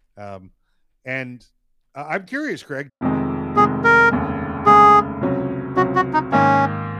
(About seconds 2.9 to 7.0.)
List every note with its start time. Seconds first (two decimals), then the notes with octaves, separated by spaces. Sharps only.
3.01 F1 F2 C3 D#3 G#3
3.56 F1 F2 C3 D#3 G#3 G#4
3.84 A#4
4.11 F1 D#2 C#3 G#3
4.66 F1 D#2 C#3 G#3 G#4
5.21 C#2 C3 F#3 C#4
5.76 C#2 C3 F#3 C#4 F#4
5.95 F#4
6.13 D#4
6.32 G#2 D#3 A#3 C#4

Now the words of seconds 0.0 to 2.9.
Um, and I'm curious, Craig.